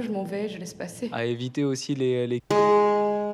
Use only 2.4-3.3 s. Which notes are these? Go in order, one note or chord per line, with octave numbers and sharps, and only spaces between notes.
G#3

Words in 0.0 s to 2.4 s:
je m'en vais, je laisse passer. à éviter aussi les, les